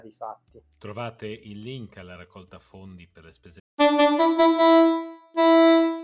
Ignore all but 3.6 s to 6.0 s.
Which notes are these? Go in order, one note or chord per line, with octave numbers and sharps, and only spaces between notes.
D4
D4
E4
E4
E4
E4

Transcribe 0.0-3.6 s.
dei fatti. Trovate il link alla raccolta fondi per le spese